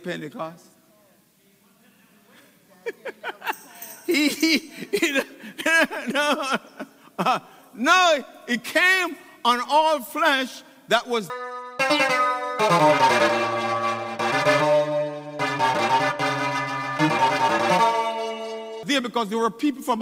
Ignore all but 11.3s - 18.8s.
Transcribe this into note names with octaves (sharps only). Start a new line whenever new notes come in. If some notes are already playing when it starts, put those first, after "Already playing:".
Already playing: B3
C4
D4
C4
B3
G#3
E3
D3
C3
B2
A2
G#2
A2
A2
C3
C3
D3
C3
B2
G#2
A2
B2
C3
C3
D3
A2
B2
C3
B2
G#2
A2
F3
A3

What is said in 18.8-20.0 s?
there because there were people from